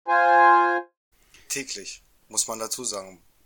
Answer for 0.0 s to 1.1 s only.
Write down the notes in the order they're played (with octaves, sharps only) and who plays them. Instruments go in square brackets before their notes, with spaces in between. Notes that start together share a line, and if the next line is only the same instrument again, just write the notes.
[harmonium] F4 C5 G#5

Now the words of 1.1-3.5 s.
Täglich, muss man dazu sagen.